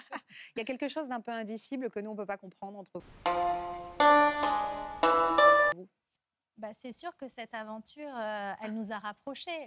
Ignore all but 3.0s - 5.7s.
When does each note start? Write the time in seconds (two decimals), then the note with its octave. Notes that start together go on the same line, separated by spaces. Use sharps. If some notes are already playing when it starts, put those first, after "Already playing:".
3.26 F3
4.00 D4
4.43 G#3
5.03 E3
5.38 D5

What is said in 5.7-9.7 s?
vous? Bah, c'est sûr que cette aventure, euh, elle nous a rapprochés.